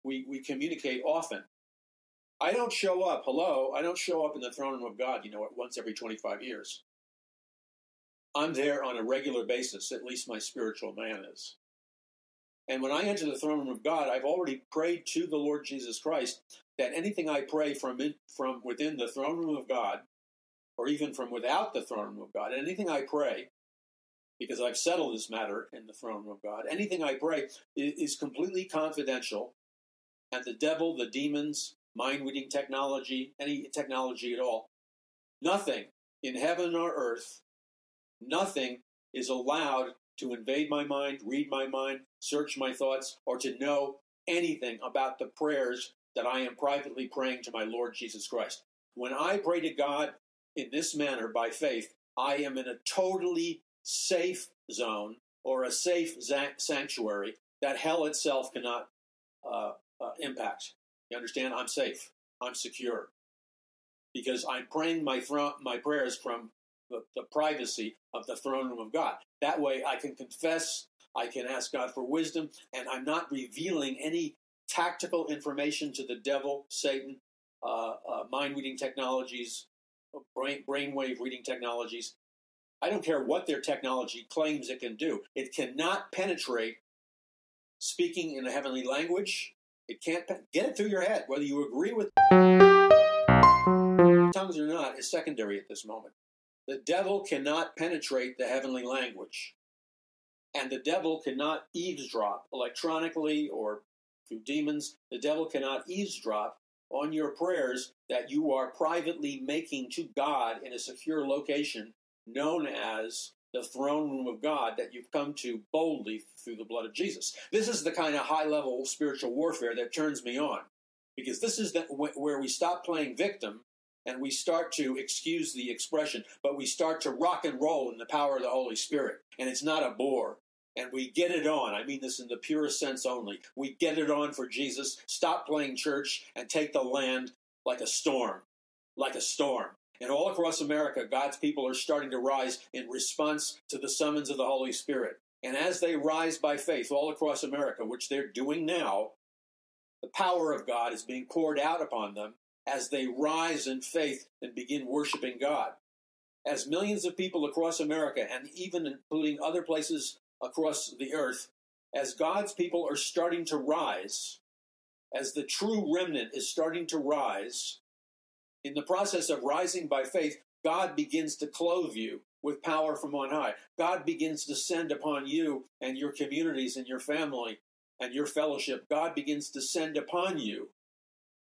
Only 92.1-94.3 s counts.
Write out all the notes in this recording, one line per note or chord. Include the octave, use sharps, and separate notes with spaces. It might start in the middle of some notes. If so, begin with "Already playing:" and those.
G5
F#3
G4
D#5
B1
C6
F#3
F3